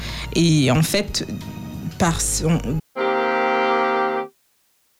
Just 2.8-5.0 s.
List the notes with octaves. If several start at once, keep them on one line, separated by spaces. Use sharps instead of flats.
D#3 A#3 C4 G4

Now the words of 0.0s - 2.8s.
Et en fait, par son-